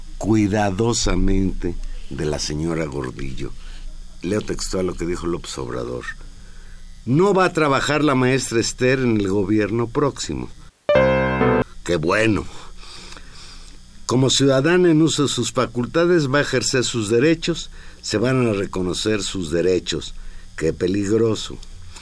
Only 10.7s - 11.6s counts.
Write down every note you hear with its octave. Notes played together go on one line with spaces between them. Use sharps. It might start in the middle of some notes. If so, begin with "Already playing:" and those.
D5
C2 C5
B2 B3 A4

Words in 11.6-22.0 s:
Qué bueno. Como ciudadana en uso de sus facultades va a ejercer sus derechos, se van a reconocer sus derechos. Qué peligroso.